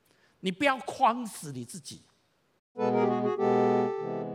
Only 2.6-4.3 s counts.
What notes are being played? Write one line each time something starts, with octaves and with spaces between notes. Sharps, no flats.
B2 G#3 B3 A4 B4
G#4 A#4
G4
F#4 G#4
F#4 G#4
B2 G#3 B3 G4 A4
C3 E3 G#3 B3